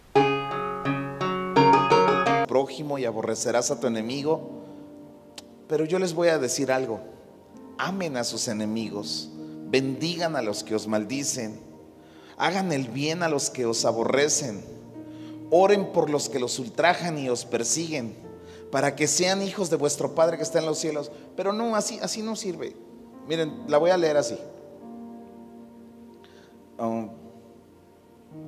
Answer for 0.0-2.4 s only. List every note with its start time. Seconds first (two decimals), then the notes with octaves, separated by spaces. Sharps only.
0.15 C#3 G#4
0.51 F#3
0.85 C#3
1.21 F#3
1.56 C#3 A#4
1.73 G#4
1.90 F#3 A#4
2.08 G#4
2.26 C#3 A#3